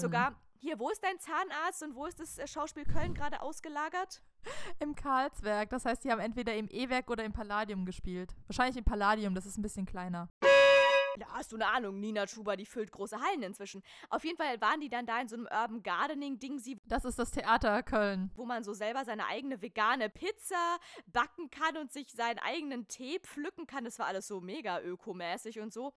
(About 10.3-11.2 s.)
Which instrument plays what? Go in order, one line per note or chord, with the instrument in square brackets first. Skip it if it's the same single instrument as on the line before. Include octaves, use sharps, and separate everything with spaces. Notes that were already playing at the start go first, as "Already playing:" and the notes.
[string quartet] C#5 B5 D#6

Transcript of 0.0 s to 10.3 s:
sogar. Hier, wo ist dein Zahnarzt und wo ist das äh, Schauspiel Köln gerade ausgelagert? Im Karlswerk. Das heißt, die haben entweder im E-Werk oder im Palladium gespielt. Wahrscheinlich im Palladium, das ist ein bisschen kleiner.